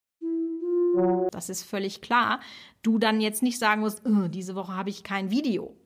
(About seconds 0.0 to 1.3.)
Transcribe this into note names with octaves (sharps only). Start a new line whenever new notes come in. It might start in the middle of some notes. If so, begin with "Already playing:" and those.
E4
F4
F#3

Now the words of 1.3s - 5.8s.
das ist völlig klar, du dann jetzt nicht sagen musst, oh, diese Woche habe ich kein Video.